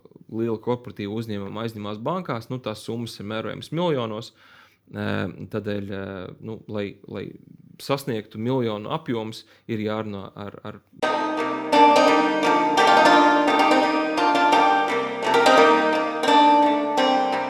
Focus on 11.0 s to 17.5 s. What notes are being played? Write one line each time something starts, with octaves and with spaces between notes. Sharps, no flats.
C3 F3 A3 C4 D#4
C3 G3 A#3
C3 G3 A#3 D4
C4 D#4
D3 G3 A#3
D3 F3 A#3
D3 G3 A#3 G4
F4
D#4
D4 F4
D#3 A#3
D#3 A3 D#4 G4
D#4 G4
C4 D#4
D#3 G3 A#3
D#3 G3 A#3 D4 F4
D4 F4
D3 G3 A#3 D#4 G4
C3 G3 A#3
C3 F3 A3
G4 A#4
C4 D#4
C3 G3 A#3
D#3 A#3
C4
D#3 A#3 D4
D3 A3
D3 G3 A#3 C4
C3 G3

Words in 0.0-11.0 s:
liela korporatīva uzņēmuma aizņemās bankās, nu, tās summas ir mērojamas miljonos. Eh, tādēļ, eh, nu, lai, lai sasniegtu miljonu apjomus, ir jārunā ar, ar